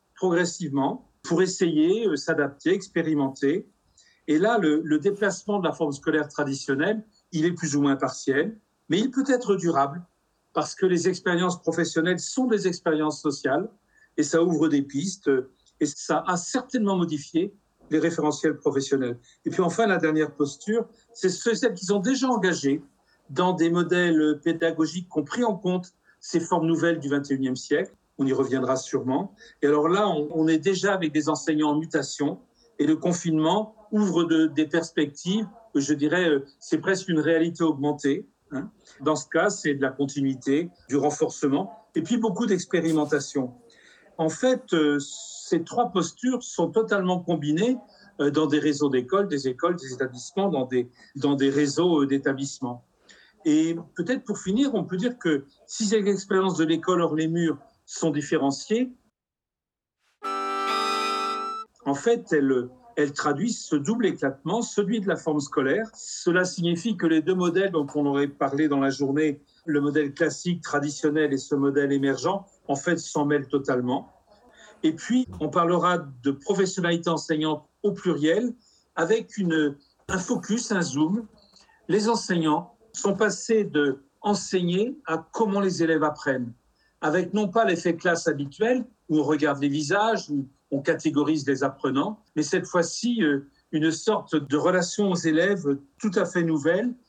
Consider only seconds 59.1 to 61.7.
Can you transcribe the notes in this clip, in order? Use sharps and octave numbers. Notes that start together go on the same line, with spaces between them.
B3 D4 G4 E6
A3 D#6